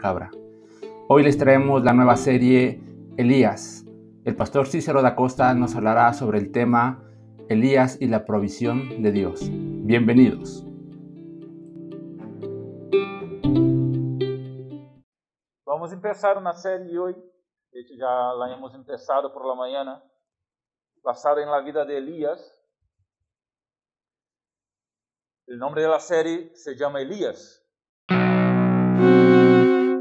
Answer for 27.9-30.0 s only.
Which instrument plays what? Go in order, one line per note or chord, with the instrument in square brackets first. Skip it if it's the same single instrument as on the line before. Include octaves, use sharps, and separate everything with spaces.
[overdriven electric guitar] B1 F#3
[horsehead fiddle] C4 F#4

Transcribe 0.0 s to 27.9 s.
Cabra. Hoy les traemos la nueva serie Elías. El pastor Cícero da Costa nos hablará sobre el tema Elías y la provisión de Dios. Bienvenidos. Vamos a empezar una serie hoy, de hecho ya la hemos empezado por la mañana, basada en la vida de Elías. El nombre de la serie se llama Elías.